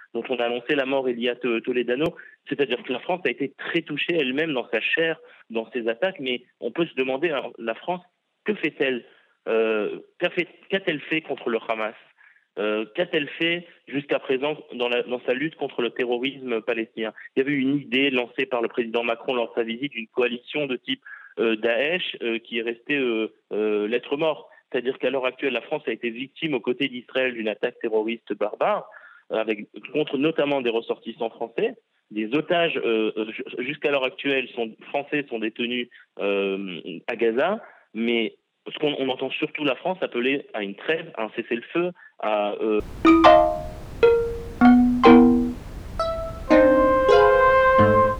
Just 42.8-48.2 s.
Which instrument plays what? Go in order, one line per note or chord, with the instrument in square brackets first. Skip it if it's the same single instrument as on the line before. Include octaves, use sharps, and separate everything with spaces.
[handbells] E4 D#6 D7
D#5 F5 F#5 A5 C6 D6
A#4
B3 F#5
B3 E4 A#4 G5 C6
[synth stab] E5
[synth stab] C4 D4 D#4 [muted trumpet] C5
[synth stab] G#4 B4 F5
G#2 A3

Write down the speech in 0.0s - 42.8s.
dont on a annoncé la mort Elia Toledano. C'est-à-dire que la France a été très touchée elle-même dans sa chair dans ces attaques. Mais on peut se demander, la France, que fait-elle euh, Qu'a-t-elle fait contre le Hamas euh, Qu'a-t-elle fait jusqu'à présent dans, la, dans, sa lutte contre le terrorisme palestinien? Il y avait une idée lancée par le président Macron lors de sa visite d'une coalition de type Daesh qui est restée lettre morte. C'est-à-dire qu'à l'heure actuelle, la France a été victime aux côtés d'Israël d'une attaque terroriste barbare, avec, contre notamment des ressortissants français. Des otages, euh, euh, jusqu'à l'heure actuelle, sont, français sont détenus euh, à Gaza, mais ce qu'on on entend surtout la France appeler à une trêve, à un cessez-le-feu, à